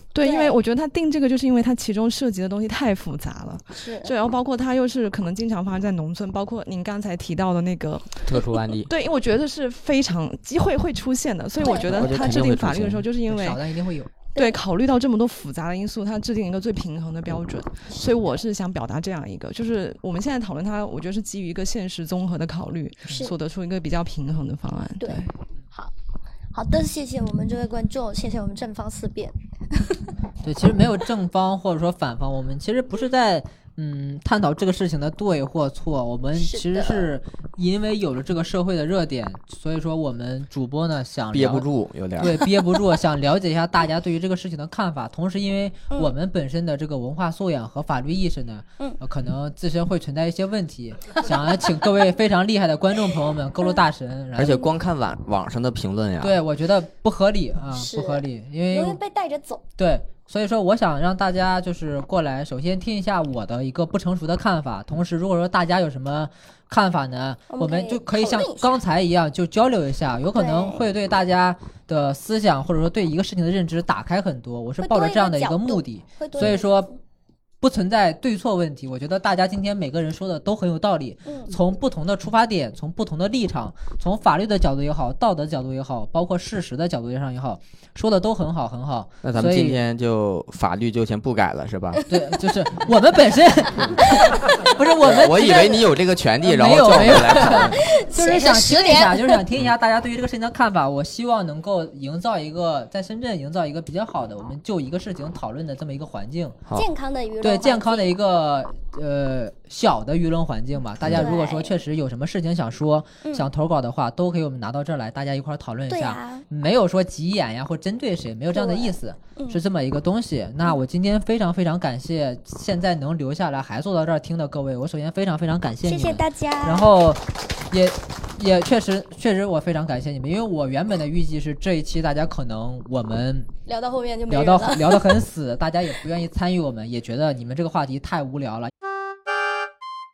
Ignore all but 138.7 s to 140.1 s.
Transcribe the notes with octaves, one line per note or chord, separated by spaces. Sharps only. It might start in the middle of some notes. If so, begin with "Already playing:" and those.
G4
G#4 D5 G5 F6 G6
C6